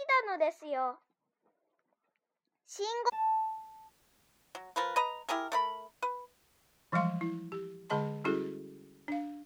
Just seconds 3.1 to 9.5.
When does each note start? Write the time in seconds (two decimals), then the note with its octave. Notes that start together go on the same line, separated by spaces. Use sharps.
3.12 A5
4.55 F#3
4.76 F3 A#4 B4
4.96 B4 D#5 A#5
5.29 E4 G4 G#4 A#4
5.52 A3 A#4 B5
6.02 B4
6.92 E3 F3 G3 G#3 F5 C6
7.21 E4
7.52 G4
7.90 D3 G#3 G#4 D#5 A5 C6
8.24 G3 C#4 E4 F#4 G#4 A4
9.08 D4 F5